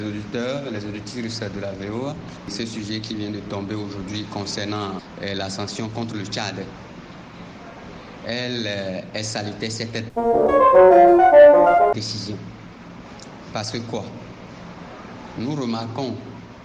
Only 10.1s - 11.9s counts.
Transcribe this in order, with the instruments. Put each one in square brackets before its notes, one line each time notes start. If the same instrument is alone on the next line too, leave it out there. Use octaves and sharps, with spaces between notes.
[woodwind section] A#3
D2
C#5
C5
F#3
F4
F4
F#5
D4
F3
F5
G#3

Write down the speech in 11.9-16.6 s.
décision. Parce que quoi? Nous remarquons